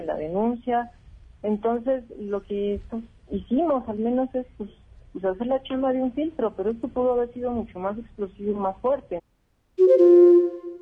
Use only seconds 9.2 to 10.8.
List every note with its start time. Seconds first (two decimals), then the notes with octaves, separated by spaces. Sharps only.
9.79 F#4
9.88 C5
9.98 F4